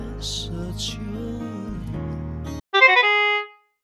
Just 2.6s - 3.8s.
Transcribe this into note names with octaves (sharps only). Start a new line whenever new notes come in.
G4
C5
F#4
B4
G#4